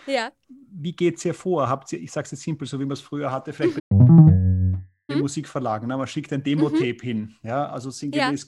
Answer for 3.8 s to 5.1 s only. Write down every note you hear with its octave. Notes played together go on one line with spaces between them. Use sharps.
G2
B2
E3
D#3
F#2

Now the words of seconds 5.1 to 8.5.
den mhm. Musikverlagen. Na, man schickt ein Demo-Tape hin. Ja, also sinngemäß ja.